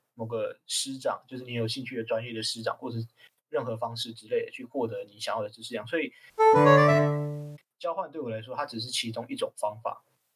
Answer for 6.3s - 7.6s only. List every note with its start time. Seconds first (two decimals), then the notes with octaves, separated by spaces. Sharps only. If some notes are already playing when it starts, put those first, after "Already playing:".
6.39 A4
6.54 D3 B4
6.65 C#5
6.76 D5
6.88 E5